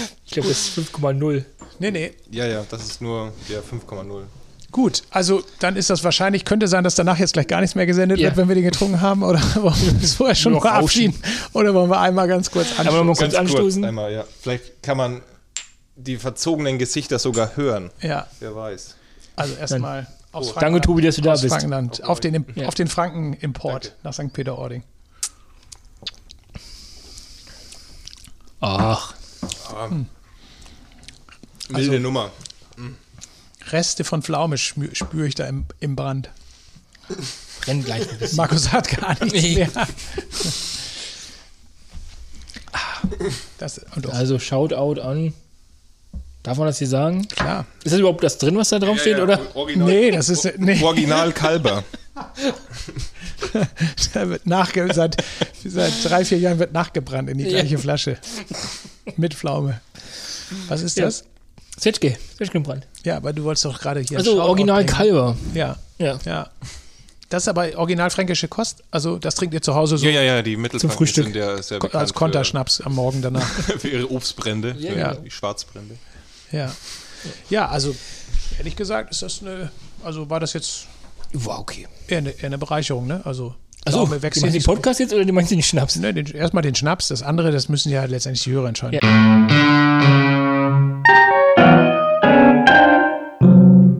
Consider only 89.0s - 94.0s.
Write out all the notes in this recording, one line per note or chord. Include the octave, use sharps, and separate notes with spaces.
A2
D3
C#3
G4 A#5
C#5
E3 F#3 B3 F4
D#5
D3 B3 C#4 D4 G#4
D4 D#4 F4 C5 G5
C3 F3 F#3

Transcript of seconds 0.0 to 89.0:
Ich glaube, das ist 5,0. Nee, nee. Ja, ja, das ist nur ja, 5,0. Gut, also dann ist das wahrscheinlich, könnte sein, dass danach jetzt gleich gar nichts mehr gesendet ja. wird, wenn wir den getrunken haben. Oder wollen wir bis vorher schon verabschieden? Oder wollen wir einmal ganz kurz anstoßen? Aber mal kurz anstoßen. Kurz einmal, ja. Vielleicht kann man die verzogenen Gesichter sogar hören. Ja. Wer weiß. Also erstmal aus Frankenland. Danke, Tobi, dass du da bist. Frankenland, auf den, ja. auf den Franken-Import nach St. Peter-Ording. Ach. Hm. Milde also, Nummer. Reste von Pflaume spüre ich da im, im Brand. Renn gleich ein bisschen. Markus hat gar nichts nee. mehr. Das, also Shoutout an. Darf man das hier sagen? Klar. Ist das überhaupt das drin, was da drauf ja, steht, ja, oder? Original, nee, das ist nee. Original Kalber. da wird nachgesagt, Seit drei, vier Jahren wird nachgebrannt in die gleiche ja. Flasche. Mit Pflaume. Was ist das? Zwetschge, Zwetschgenbrand. Ja, aber du wolltest doch gerade hier. Also Original Kalber. Ja. Ja. ja. Das ist aber original fränkische Kost. Also das trinkt ihr zu Hause so. Ja, ja, ja, die Mittelfranken zum Frühstück. sind ja sehr Als Konterschnaps am Morgen danach. für ihre Obstbrände, ja, ja. die Schwarzbrände. Ja. Ja, also ehrlich gesagt ist das eine, also war das jetzt war okay. Eher eine, eher eine Bereicherung, ne? Also also, du meinst den Podcast jetzt oder du meinst den Schnaps? Ne, den, erstmal den Schnaps, das andere, das müssen ja letztendlich die Hörer entscheiden. Ja.